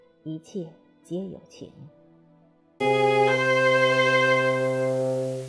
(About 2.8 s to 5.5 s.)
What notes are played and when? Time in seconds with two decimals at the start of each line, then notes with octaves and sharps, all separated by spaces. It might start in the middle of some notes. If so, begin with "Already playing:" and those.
Already playing: C3 G#4
3.27 C5